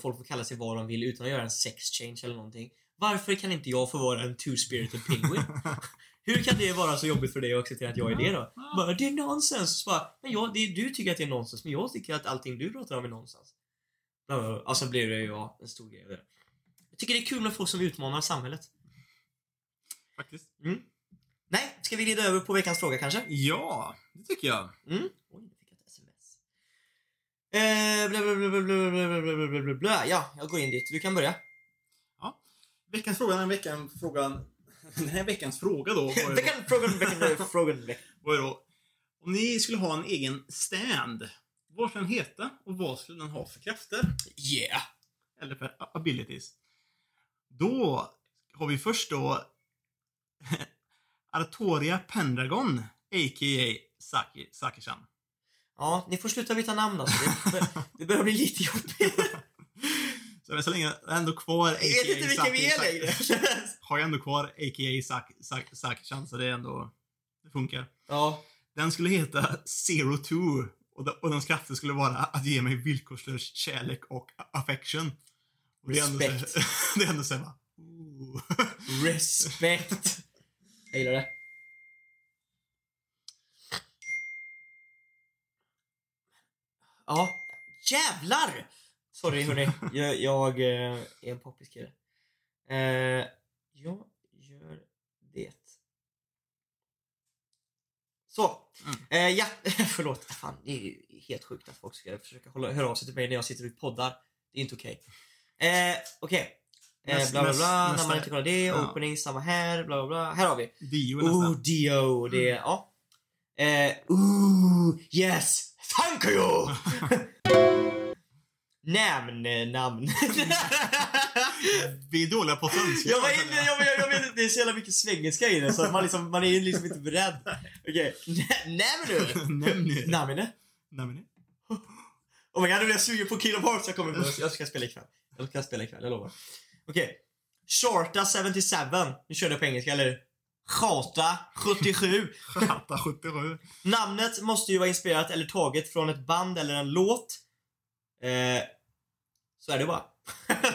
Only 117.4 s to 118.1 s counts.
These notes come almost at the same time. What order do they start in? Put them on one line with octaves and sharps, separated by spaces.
F#4 C5 E4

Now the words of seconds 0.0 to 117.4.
folk får kalla sig vad de vill utan att göra en sex change eller någonting. Varför kan inte jag få vara en two-spirited penguin? Hur kan det vara så jobbigt för dig att acceptera att jag är det då? Bara, det är nonsens! Så bara, men jag, det, du tycker att det är nonsens, men jag tycker att allting du pratar om är nonsens. Och sen blir det ju ja, en stor grej av det. Jag tycker det är kul med folk som utmanar samhället. Faktiskt. Nej, ska vi glida över på veckans fråga kanske? Ja, det tycker jag. Mm. Oj, nu fick jag ett sms. Eh, bla, bla, bla, bla, bla, bla, bla, bla, bla, bla. Ja, jag går in dit. Du kan börja. Veckans fråga, den veckan, frågan... Den här veckans fråga då var ju, Veckan, frågan, veckan, frågan, veckan. var ju då... Om ni skulle ha en egen stand, vad skulle den heta och vad skulle den ha för krafter? Yeah! Eller för abilities? Då har vi först då Artoria Pendragon, a.k.a. Saki, Saki-chan. Ja, ni får sluta byta namn alltså. Det, det börjar bli lite jobbigt. Så, så länge jag är ändå kvar Jag vet inte vilka vi är längre. Har jag ändå kvar a.k.a. Saki-chan, så det är ändå... Det funkar. Ja, Den skulle heta Zero Two och, de, och dens krafter skulle vara att ge mig villkorslös kärlek och affection. Och det Respekt. så- det är ändå såhär ooh. respekt. Jag gillar det. Ja, jävlar! Sorry hörni, jag, jag eh, är en poppis kille. Eh, jag gör det. Så. Mm. Eh, ja, förlåt. Fan, det är ju helt sjukt att folk ska försöka hålla, höra av sig till mig när jag sitter och poddar. Det är inte okej. Eh, okej. Eh, bla bla bla, när nästa- man inte kollar det. ja. Opening, samma här, bla bla bla. Här har vi. Dio Oh, nästan. Dio. Det är, ja. Eh, ooh, yes! Thank you!